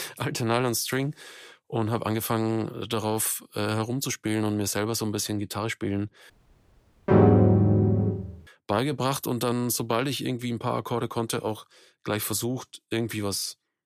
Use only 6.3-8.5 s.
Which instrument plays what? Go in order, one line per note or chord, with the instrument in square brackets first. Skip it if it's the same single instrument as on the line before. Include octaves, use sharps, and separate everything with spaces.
[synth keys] E2 G#2 D3 F#3 G3